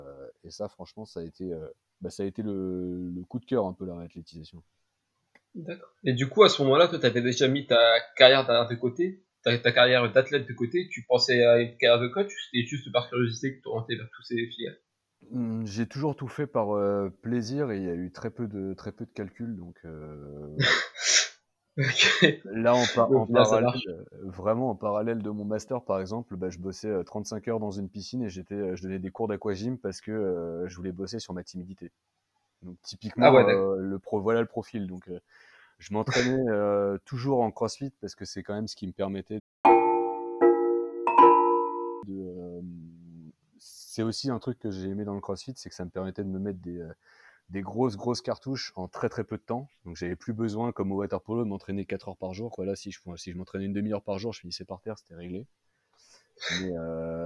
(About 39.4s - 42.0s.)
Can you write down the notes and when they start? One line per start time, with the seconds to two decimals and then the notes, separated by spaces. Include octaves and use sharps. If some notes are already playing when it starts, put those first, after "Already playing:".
39.65 D4 F4 A#4 G5 A5
40.41 D4 F4 A#4
41.07 A#5
41.18 D4 F4 A#4 A5 B5